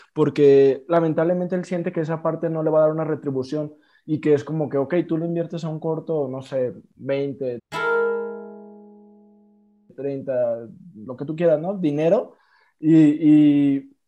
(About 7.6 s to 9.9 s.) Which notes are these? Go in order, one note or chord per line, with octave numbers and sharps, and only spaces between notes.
G#3 E4 A4 A#4